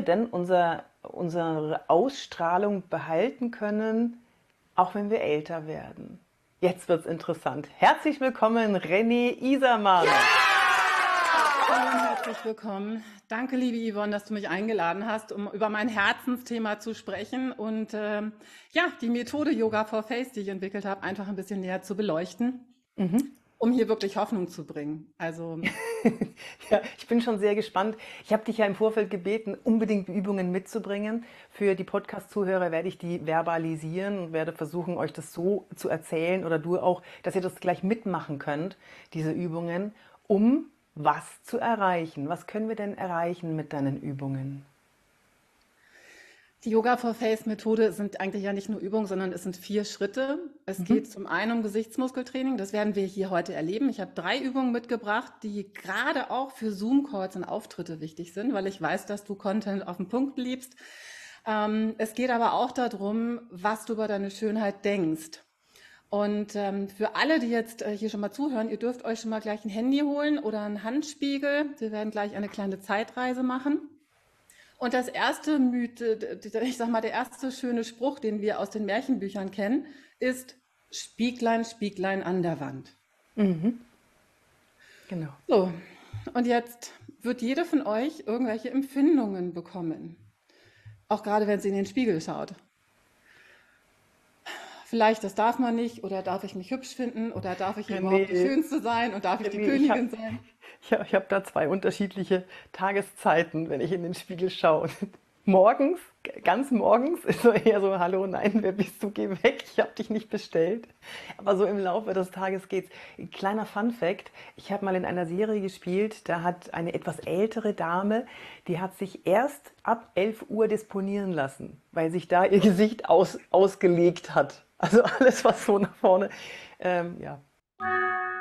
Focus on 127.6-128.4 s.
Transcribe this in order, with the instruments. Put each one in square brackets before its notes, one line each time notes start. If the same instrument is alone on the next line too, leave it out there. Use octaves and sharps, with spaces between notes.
[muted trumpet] F#4 [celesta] D#6 G#6 A6